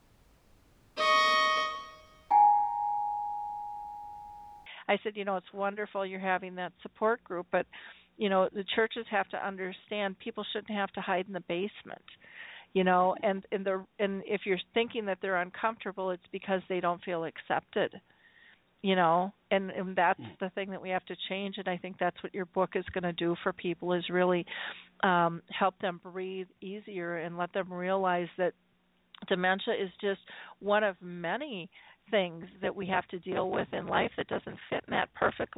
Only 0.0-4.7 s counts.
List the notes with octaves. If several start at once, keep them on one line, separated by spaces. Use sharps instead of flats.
D#5 C#6
G5 G#5 A#5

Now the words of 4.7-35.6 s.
i said you know it's wonderful you're having that support group but you know the churches have to understand people shouldn't have to hide in the basement you know and and the and if you're thinking that they're uncomfortable it's because they don't feel accepted you know and and that's Mm. the thing that we have to change and i think that's what your book is going to do for people is really um help them breathe easier and let them realize that dementia is just one of many things that we have to deal with in life that doesn't fit in that perfect